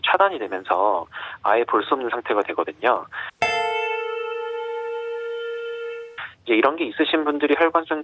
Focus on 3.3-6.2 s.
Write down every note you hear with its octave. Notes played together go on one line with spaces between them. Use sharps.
A4 A#4 F5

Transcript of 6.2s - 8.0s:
이제 이런 게 있으신 분들이 혈관성